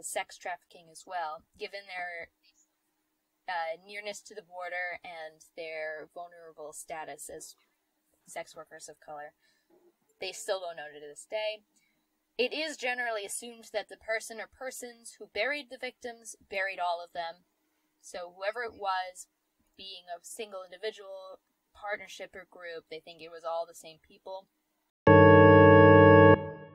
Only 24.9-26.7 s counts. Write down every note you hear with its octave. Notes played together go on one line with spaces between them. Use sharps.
G2 D#3 A4 C#5